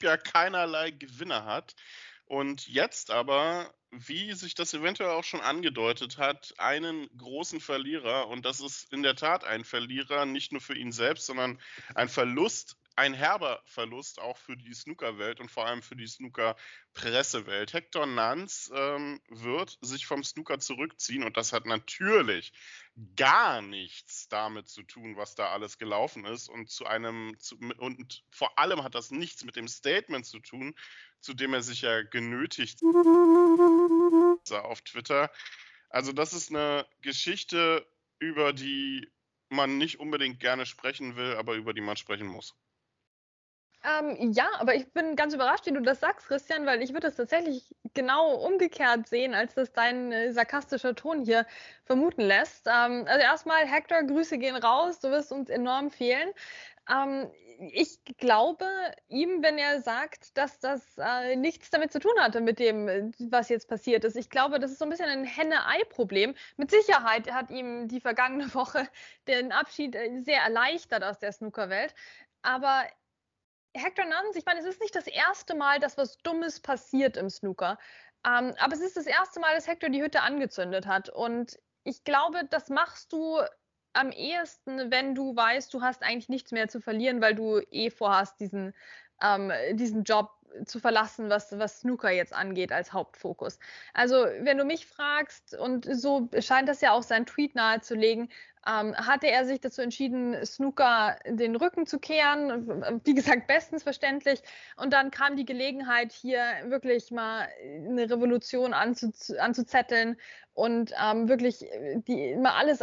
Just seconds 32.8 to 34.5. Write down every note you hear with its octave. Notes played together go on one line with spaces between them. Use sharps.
E4
F4
E4
F4
E4
F4
E4
F4
E4
F4
E4
F4
E4
F4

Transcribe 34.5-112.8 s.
sah auf Twitter. Also das ist eine Geschichte, über die man nicht unbedingt gerne sprechen will, aber über die man sprechen muss. Ähm, ja, aber ich bin ganz überrascht, wie du das sagst, Christian, weil ich würde es tatsächlich genau umgekehrt sehen, als das dein äh, sarkastischer Ton hier vermuten lässt. Ähm, also erstmal, Hector, Grüße gehen raus, du wirst uns enorm fehlen. Ähm, ich glaube ihm, wenn er sagt, dass das äh, nichts damit zu tun hatte mit dem, was jetzt passiert ist. Ich glaube, das ist so ein bisschen ein Henne-Ei-Problem. Mit Sicherheit hat ihm die vergangene Woche den Abschied äh, sehr erleichtert aus der Snookerwelt. Aber Hector Nuns, ich meine, es ist nicht das erste Mal, dass was Dummes passiert im Snooker. Ähm, aber es ist das erste Mal, dass Hector die Hütte angezündet hat. Und ich glaube, das machst du am ehesten, wenn du weißt, du hast eigentlich nichts mehr zu verlieren, weil du eh vorhast, diesen, ähm, diesen Job zu verlassen, was, was Snooker jetzt angeht als Hauptfokus. Also wenn du mich fragst, und so scheint das ja auch sein Tweet nahezulegen, ähm, hatte er sich dazu entschieden, Snooker den Rücken zu kehren. Wie gesagt, bestens verständlich. Und dann kam die Gelegenheit, hier wirklich mal eine Revolution anzu anzuzetteln und ähm, wirklich die, mal alles